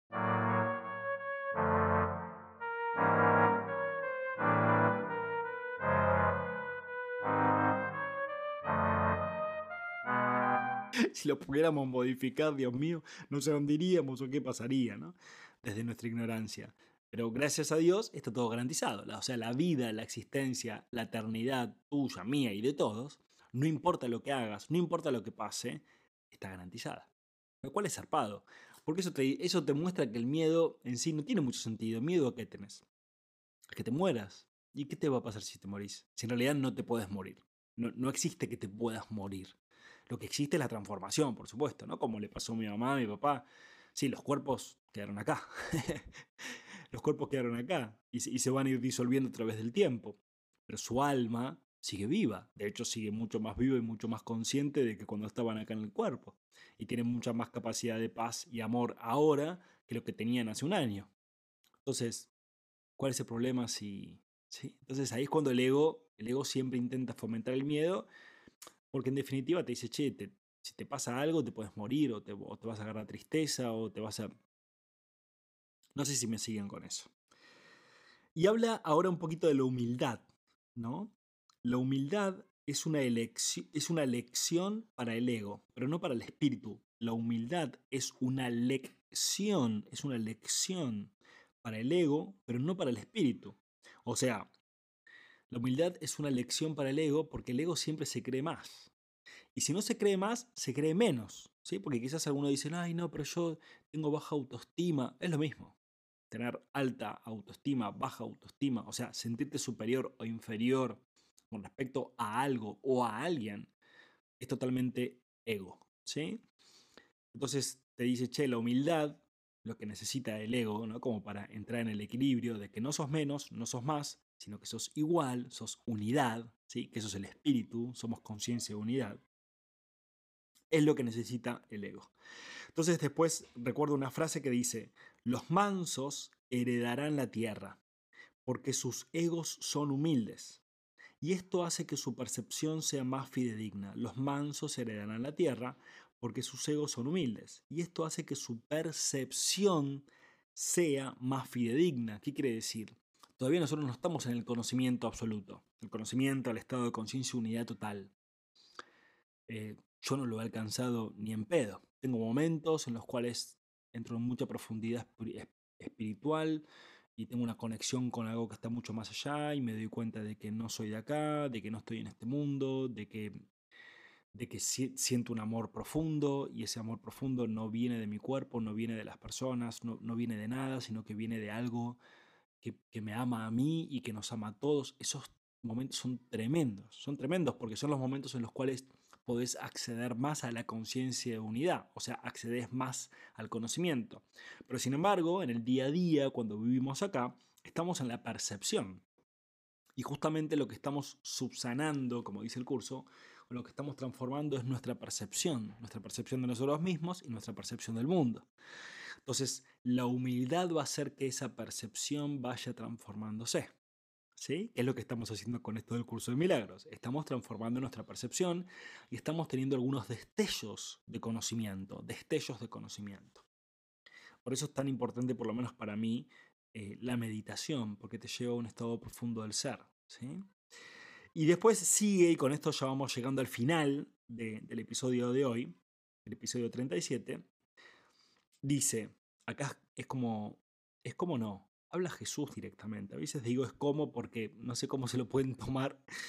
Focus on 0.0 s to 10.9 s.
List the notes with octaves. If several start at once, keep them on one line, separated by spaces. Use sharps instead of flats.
A2 F#3 A#3 D5
C#5
C#5
C#5
F#2 D3 F3 A3
A#4
G#2 E3 G3 A#3 C#4
C#5
C5
A2 E3 G3 A#3 D4 B4
A#4
B4
F#2 C#3 F3 G#3 C5
B4
B4
G#2 D#3 G3 C4 D#4
C5
C#5
D5
F#2 D3 F3 A3 D#5
F5
B2 G#3 B3 F#5
G5